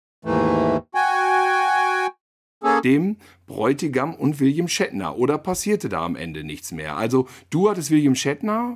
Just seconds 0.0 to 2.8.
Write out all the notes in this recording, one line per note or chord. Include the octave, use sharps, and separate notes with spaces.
D#2 G#2 E3 A3
F#4 G5 G#5
A#3 C#4 G#4 A4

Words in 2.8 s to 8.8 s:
dem Bräutigam und William Shatner. Oder passierte da am Ende nichts mehr? Also du hattest William Shatner